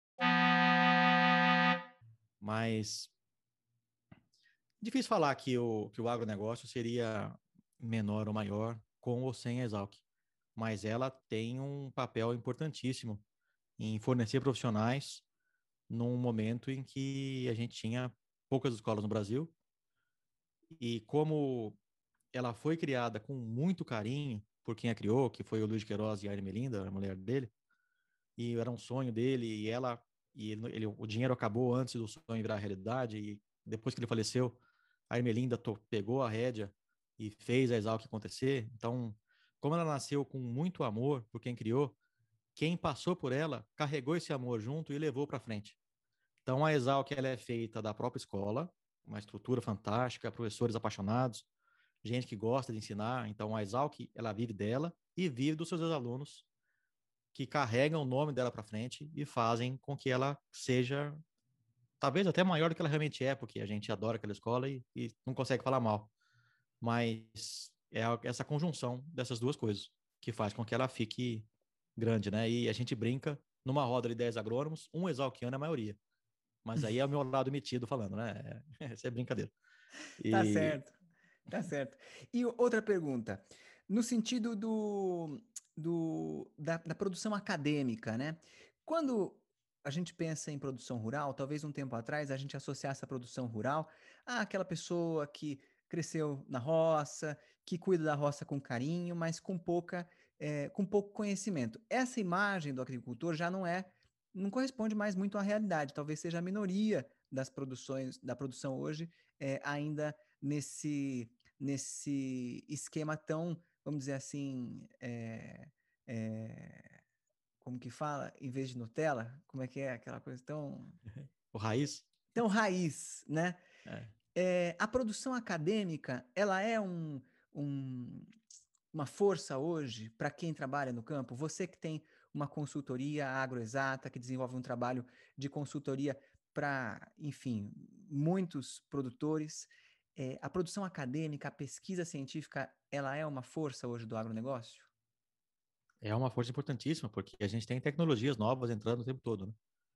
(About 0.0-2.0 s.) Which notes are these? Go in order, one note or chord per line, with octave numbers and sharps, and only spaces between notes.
F3 B3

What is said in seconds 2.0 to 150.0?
Mas difícil falar que o, que o agronegócio seria menor ou maior com ou sem a Exalc, mas ela tem um papel importantíssimo em fornecer profissionais num momento em que a gente tinha poucas escolas no Brasil. E como ela foi criada com muito carinho por quem a criou, que foi o Luiz Queiroz e a Melinda, a mulher dele, e era um sonho dele, e ela e ele, ele, o dinheiro acabou antes do sonho virar realidade, e depois que ele faleceu, a Ermelinda pegou a rédea e fez a Exalc acontecer. Então, como ela nasceu com muito amor por quem criou, quem passou por ela carregou esse amor junto e levou para frente. Então, a Exalc ela é feita da própria escola, uma estrutura fantástica, professores apaixonados, gente que gosta de ensinar. Então, a Exalc ela vive dela e vive dos seus alunos que carregam o nome dela para frente e fazem com que ela seja talvez até maior do que ela realmente é, porque a gente adora aquela escola e, e não consegue falar mal. Mas é essa conjunção dessas duas coisas que faz com que ela fique grande, né? E a gente brinca numa roda de 10 agrônomos, um exalquiano é a maioria. Mas aí é o meu lado metido falando, né? Essa é brincadeira. E... Tá certo. Tá certo. E outra pergunta, no sentido do do, da, da produção acadêmica, né? Quando a gente pensa em produção rural, talvez um tempo atrás a gente associasse a produção rural àquela pessoa que cresceu na roça, que cuida da roça com carinho, mas com pouca, é, com pouco conhecimento. Essa imagem do agricultor já não é, não corresponde mais muito à realidade. Talvez seja a minoria das produções, da produção hoje, é, ainda nesse, nesse esquema tão vamos dizer assim, é, é, como que fala, em vez de Nutella, como é que é aquela coisa tão... O raiz? Tão raiz, né? É. A produção acadêmica, ela é um, um uma força hoje para quem trabalha no campo? Você que tem uma consultoria agroexata, que desenvolve um trabalho de consultoria para, enfim, muitos produtores, é, a produção acadêmica, a pesquisa científica, ela é uma força hoje do agronegócio? É uma força importantíssima, porque a gente tem tecnologias novas entrando o tempo todo, né?